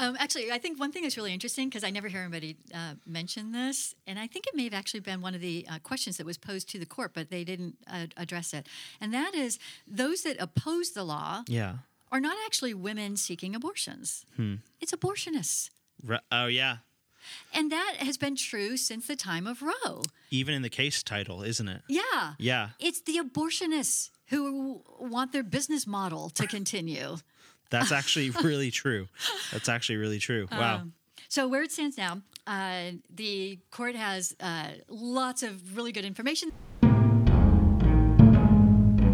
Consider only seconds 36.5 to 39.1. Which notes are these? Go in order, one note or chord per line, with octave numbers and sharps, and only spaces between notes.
A2 C3 A#3
D#1 C2 F2 G#2
A1 D#3
A2 C#3 A3 A#3
A1 G2 C#3 G#3
A1 G2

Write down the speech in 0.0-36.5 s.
Um, actually, I think one thing that's really interesting because I never hear anybody uh, mention this, and I think it may have actually been one of the uh, questions that was posed to the court, but they didn't uh, address it. And that is those that oppose the law yeah. are not actually women seeking abortions. Hmm. It's abortionists. Re- oh yeah. And that has been true since the time of Roe. Even in the case title, isn't it? Yeah. Yeah. It's the abortionists who want their business model to continue. That's actually really true. That's actually really true. Wow. Um, so where it stands now, uh, the court has uh, lots of really good information